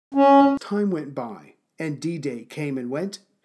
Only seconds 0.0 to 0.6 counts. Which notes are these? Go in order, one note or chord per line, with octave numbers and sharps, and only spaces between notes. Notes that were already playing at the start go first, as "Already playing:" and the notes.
C#4